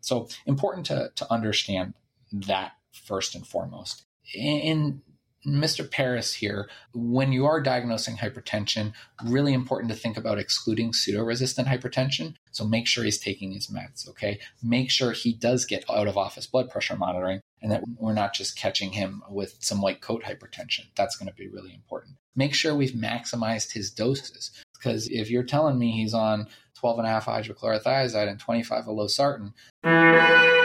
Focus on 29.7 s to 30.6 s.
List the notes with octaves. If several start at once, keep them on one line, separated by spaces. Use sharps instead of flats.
E3
B4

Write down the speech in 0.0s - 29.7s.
So important to, to understand that first and foremost. In Mr. Paris here, when you are diagnosing hypertension, really important to think about excluding pseudo resistant hypertension. So make sure he's taking his meds, okay? Make sure he does get out of office blood pressure monitoring and that we're not just catching him with some white coat hypertension. That's going to be really important. Make sure we've maximized his doses because if you're telling me he's on 12 and a half hydrochlorothiazide and 25 of losartan